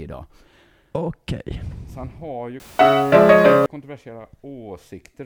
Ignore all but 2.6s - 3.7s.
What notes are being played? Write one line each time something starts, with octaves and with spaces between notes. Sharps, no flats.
C#3 E5 F#5
F3 G#3 D5 E5
C#5 D#5
C#3 C5 D5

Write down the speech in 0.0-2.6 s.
idag. Okej. Så han har ju